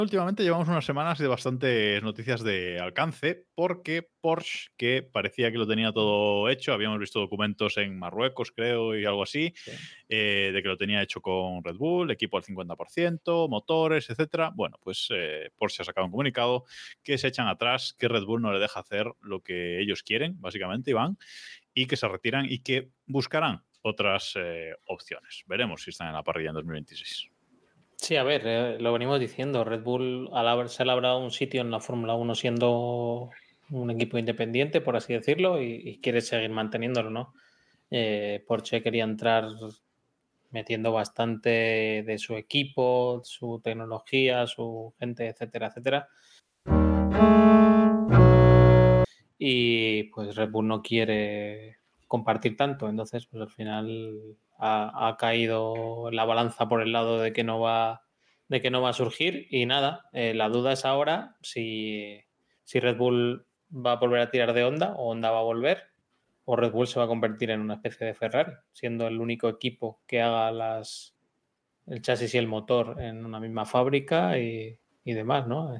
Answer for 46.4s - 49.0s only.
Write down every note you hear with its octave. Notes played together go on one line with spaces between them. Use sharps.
D#2 G3
G#3 A3
B1 F#3